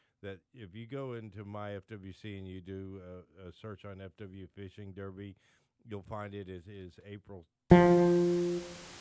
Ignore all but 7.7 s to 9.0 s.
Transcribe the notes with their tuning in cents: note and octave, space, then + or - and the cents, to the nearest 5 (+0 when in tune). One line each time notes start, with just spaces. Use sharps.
F3 +0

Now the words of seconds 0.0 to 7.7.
That if you go into my FWC and you do a, a search on FW Fishing Derby, you'll find it is, is April